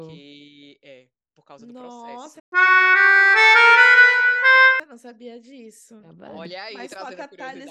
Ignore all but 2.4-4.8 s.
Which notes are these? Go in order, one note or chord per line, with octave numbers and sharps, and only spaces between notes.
F#4
G4
A4
A#4
B4
B4
C5